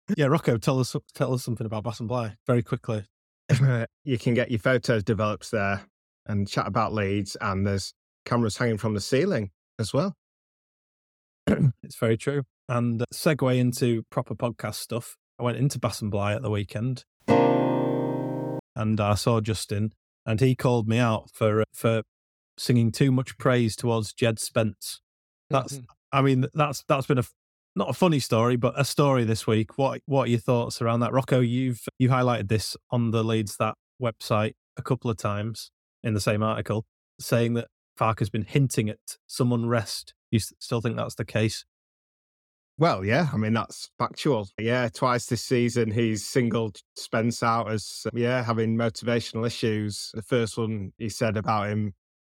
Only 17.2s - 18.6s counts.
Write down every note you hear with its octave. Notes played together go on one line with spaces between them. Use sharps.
C3 D#3 A#3 D4 F4